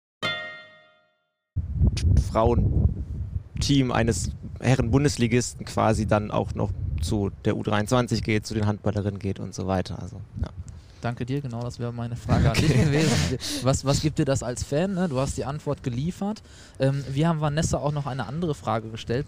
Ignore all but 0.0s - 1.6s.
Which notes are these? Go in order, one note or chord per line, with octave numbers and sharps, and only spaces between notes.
D#5 F5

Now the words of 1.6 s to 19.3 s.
Frauenteam eines Herren-Bundesligisten quasi dann auch noch zu der U23 geht, zu den Handballerinnen geht und so weiter. Also, ja. Danke dir, genau, das wäre meine Frage an dich gewesen. Was, was gibt dir das als Fan? Ne? Du hast die Antwort geliefert. Ähm, wir haben Vanessa auch noch eine andere Frage gestellt.